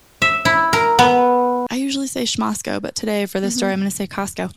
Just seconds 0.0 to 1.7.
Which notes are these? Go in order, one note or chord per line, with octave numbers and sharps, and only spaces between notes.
E5
E4
A#4
B3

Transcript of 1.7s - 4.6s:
I usually say Schmosco, but today for this story, I'm going to say Costco.